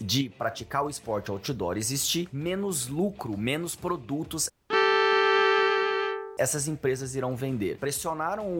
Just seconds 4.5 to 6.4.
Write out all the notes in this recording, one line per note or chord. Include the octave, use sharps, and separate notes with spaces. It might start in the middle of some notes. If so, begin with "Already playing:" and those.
G4 A4